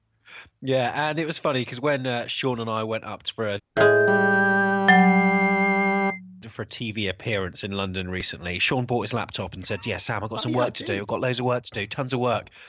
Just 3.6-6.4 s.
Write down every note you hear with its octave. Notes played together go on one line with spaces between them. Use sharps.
A2 G#3 G6
G3
F#3 C7